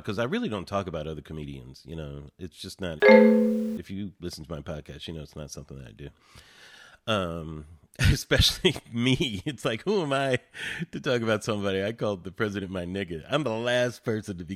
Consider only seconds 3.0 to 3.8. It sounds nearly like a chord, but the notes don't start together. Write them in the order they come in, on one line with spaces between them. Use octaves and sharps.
G#4 C5 A3 B4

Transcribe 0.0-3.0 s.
because I really don't talk about other comedians. You know, it's just not.